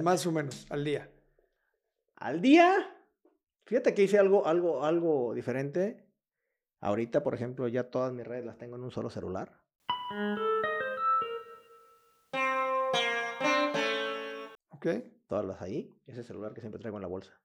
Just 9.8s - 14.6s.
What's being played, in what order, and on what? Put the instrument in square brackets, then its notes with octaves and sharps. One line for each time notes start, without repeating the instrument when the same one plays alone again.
[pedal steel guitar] B5
G#3
A4
D#5
C5
E6
A#4
[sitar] C4
A#3
C4 D4
A3 C#4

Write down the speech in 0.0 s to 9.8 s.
Más o menos, al día. Al día, fíjate que hice algo, algo, algo diferente. Ahorita, por ejemplo, ya todas mis redes las tengo en un solo celular.